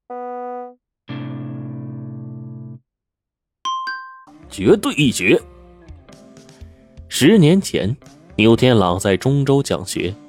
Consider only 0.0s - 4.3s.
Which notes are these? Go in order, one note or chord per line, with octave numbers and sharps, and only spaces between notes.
B3
A2 C3 D4
C6
G6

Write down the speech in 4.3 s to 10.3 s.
绝对一绝。十年前，牛天朗在中州讲学，